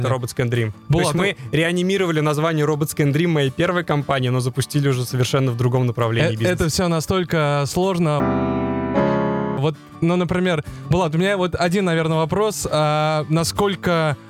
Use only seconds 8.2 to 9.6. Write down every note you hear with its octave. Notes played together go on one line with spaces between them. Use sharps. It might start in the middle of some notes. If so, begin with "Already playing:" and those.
Already playing: E2 C3 G3
C#3 F3 G#3 C#4